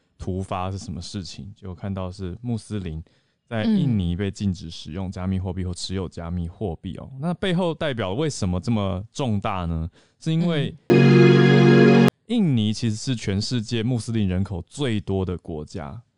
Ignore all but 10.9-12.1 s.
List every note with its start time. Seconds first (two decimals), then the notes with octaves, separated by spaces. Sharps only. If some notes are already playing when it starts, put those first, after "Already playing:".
Already playing: C#3 F#3 A#3 F4 G#4 G#5
11.11 G#4 G#5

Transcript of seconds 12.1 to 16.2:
印尼其实是全世界穆斯林人口最多的国家，